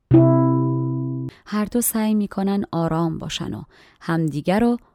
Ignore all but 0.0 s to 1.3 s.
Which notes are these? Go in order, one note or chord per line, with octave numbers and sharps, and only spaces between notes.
C3 E4